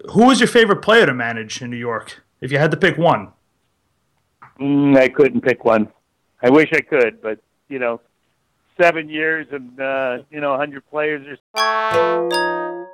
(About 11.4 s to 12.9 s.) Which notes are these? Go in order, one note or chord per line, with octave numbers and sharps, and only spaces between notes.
A3 G5 C#6 G#6
F3 B4
D#4 C#5 A#5 G#6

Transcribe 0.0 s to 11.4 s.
who was your favorite player to manage in New York? If you had to pick one. Mm, I couldn't pick one. I wish I could, but you know, seven years and uh, you know, hundred players or